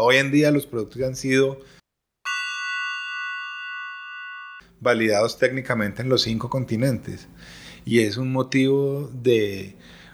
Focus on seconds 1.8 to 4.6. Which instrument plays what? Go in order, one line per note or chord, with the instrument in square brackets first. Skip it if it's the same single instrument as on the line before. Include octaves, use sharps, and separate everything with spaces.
[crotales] C#6 D6 F#6 B6 E7 F7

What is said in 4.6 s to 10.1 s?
validados técnicamente en los cinco continentes y es un motivo de,